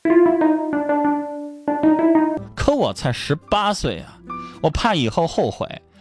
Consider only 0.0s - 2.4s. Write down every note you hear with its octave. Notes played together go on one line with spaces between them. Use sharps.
E4
F4
E4
D#4
D4
D4
D4
D4
D#4
E4
D#4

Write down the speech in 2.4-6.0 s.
可我才十八岁啊，我怕以后后悔，